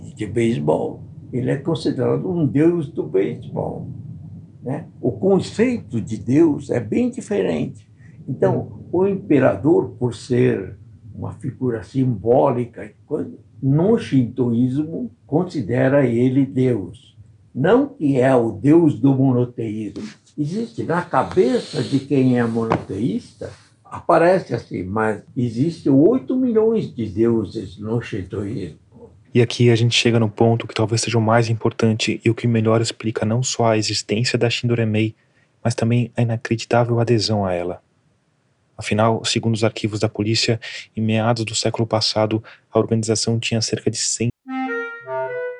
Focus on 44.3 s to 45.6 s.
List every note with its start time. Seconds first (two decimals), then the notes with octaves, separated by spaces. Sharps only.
44.48 C4
44.67 A#4
45.03 C3
45.26 B4